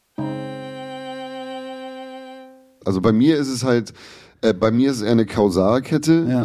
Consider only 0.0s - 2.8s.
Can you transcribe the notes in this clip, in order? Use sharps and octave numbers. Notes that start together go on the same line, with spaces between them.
C#3 G#3 C4 D#4 G5